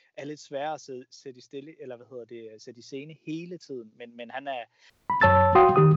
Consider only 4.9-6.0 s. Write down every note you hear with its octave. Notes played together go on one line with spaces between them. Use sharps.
B5
F#2 C#5 A5 E6 A6
F#4 F5 G5 C6 D#6
D#3 G4 D#6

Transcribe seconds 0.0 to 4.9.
er lidt sværere at sætte, sætte i stille, eller hvad hedder det, sætte i scene hele tiden, men, men han er,